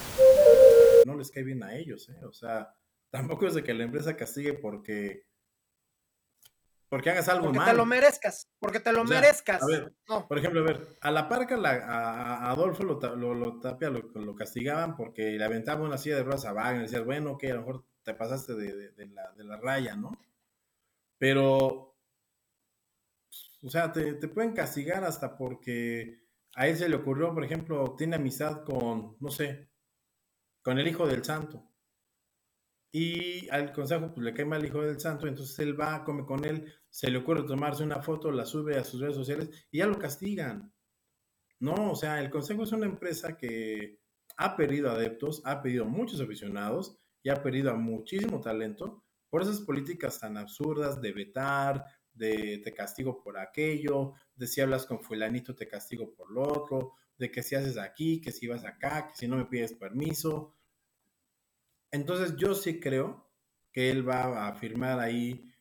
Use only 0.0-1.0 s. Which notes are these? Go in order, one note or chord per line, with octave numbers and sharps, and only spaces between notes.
C5
D5
A#4
C5
A#4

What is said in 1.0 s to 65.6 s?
no les cae bien a ellos, ¿eh? O sea, tampoco es de que la empresa castigue porque porque hagas algo porque te lo merezcas, porque te lo merezcas. A ver, por ejemplo, a ver, a la parca a, Adolfo lo, lo, Tapia lo, castigaban porque le aventaba una silla de ruedas a Wagner, y decías, bueno, que a lo mejor te pasaste de, la, raya, ¿no? Pero, o sea, te, te, pueden castigar hasta porque a él se le ocurrió, por ejemplo, tiene amistad con, no sé, con el hijo del santo y al consejo pues, le cae mal el hijo del santo, entonces él va, come con él, se le ocurre tomarse una foto, la sube a sus redes sociales y ya lo castigan. No, o sea, el consejo es una empresa que ha perdido adeptos, ha perdido muchos aficionados y ha perdido a muchísimo talento por esas políticas tan absurdas de vetar, de te castigo por aquello, de si hablas con fulanito te castigo por lo otro, de que si haces aquí, que si vas acá, que si no me pides permiso. Entonces yo sí creo que él va a firmar ahí